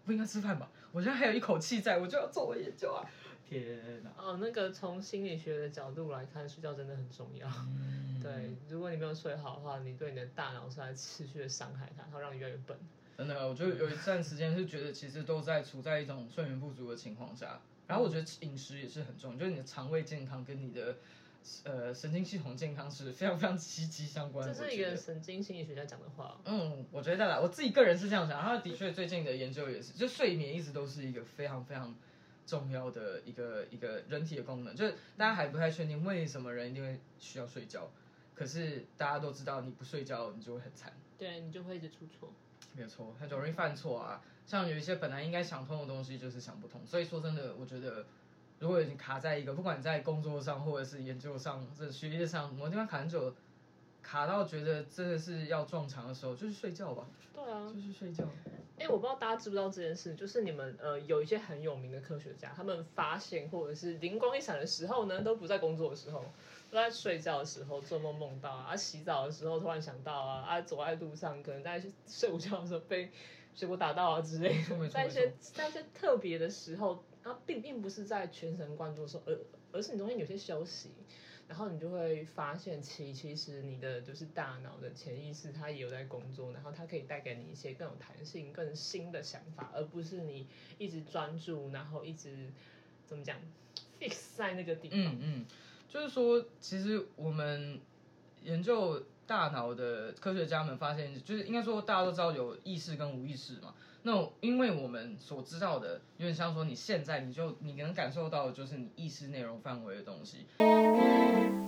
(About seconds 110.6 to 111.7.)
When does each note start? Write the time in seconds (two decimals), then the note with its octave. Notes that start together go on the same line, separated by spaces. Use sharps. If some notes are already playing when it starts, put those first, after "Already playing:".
Already playing: A3 D#4
110.95 G3 A#3 C4 E4 A4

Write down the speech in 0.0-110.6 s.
不应该吃饭吧？我现在还有一口气在，我就要做我研究啊。天呐！哦，那个从心理学的角度来看，睡觉真的很重要。对，如果你没有睡好的话，你对你的大脑是在持续的伤害它，它会让你越来越笨。真的，我就有一段时间是觉得，其实都在处在一种睡眠不足的情况下。然后我觉得饮食也是很重要，就是你的肠胃健康跟你的呃神经系统健康是非常非常息息相关。这是一个神经心理学家讲的话。嗯，我觉得啦，我自己个人是这样想。他的确最近的研究也是，就睡眠一直都是一个非常非常。重要的一个一个人体的功能，就是大家还不太确定为什么人一定会需要睡觉，可是大家都知道，你不睡觉你就会很惨，对你就会一直出错，没有错，很容易犯错啊。像有一些本来应该想通的东西，就是想不通。所以说真的，我觉得如果你卡在一个，不管在工作上或者是研究上、这学业上，某地方卡很久。卡到觉得真的是要撞墙的时候，就是睡觉吧。对啊，就是睡觉。哎，我不知道大家知不知道这件事，就是你们呃有一些很有名的科学家，他们发现或者是灵光一闪的时候呢，都不在工作的时候，都在睡觉的时候做梦梦到啊，洗澡的时候突然想到啊，啊走在路上可能在睡午觉的时候被水果打到啊之类的，在一些在一些特别的时候啊，并并不是在全神贯注的时候，而而是你中间有些休息。然后你就会发现，其其实你的就是大脑的潜意识，它也有在工作，然后它可以带给你一些更有弹性、更新的想法，而不是你一直专注，然后一直怎么讲 fix 在那个地方。嗯嗯，就是说，其实我们研究大脑的科学家们发现，就是应该说大家都知道有意识跟无意识嘛。那因为我们所知道的，有点像说你现在你就你能感受到的就是你意识内容范围的东西。